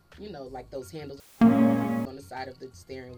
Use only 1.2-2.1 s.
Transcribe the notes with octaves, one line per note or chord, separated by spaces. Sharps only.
A#2 G#3 A#3 C#4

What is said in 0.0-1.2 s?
you know, like those handles